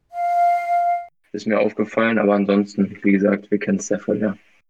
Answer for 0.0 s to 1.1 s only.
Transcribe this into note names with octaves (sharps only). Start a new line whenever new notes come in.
F5